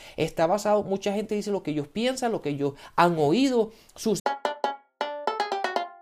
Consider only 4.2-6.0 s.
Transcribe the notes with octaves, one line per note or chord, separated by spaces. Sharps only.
C#4
D4
C#4
D4
A4
G#4
G4
F#4
F4